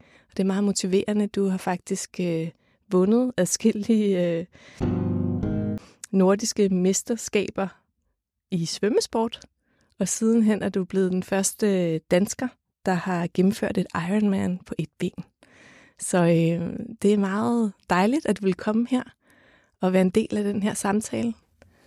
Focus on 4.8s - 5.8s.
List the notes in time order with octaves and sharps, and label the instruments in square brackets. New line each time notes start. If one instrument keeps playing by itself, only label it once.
[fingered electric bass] G1 G2 B2 F3
G#2 B2 D#3 G#3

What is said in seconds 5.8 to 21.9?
nordiske mesterskaber i svømmesport. Og sidenhen er du blevet den første øh, dansker, der har gennemført et Ironman på et ben. Så øh, det er meget dejligt, at du vil komme her og være en del af den her samtale.